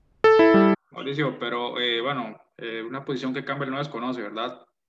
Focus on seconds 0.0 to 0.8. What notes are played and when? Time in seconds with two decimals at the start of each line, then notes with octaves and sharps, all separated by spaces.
0.24 A4
0.39 E4
0.54 G3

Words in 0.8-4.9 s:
Mauricio, pero bueno, una posición que Campbell no desconoce, ¿verdad?